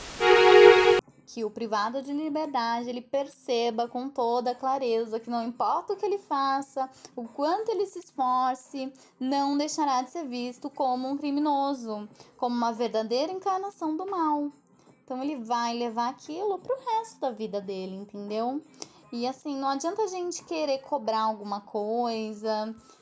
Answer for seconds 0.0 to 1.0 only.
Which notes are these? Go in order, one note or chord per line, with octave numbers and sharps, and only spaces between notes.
F#4 G#4 A#4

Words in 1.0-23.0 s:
que o privado de liberdade ele perceba com toda clareza que não importa o que ele faça, o quanto ele se esforce, não deixará de ser visto como um criminoso, como uma verdadeira encarnação do mal. Então ele vai levar aquilo pro resto da vida dele, entendeu? E assim, não adianta a gente querer cobrar alguma coisa,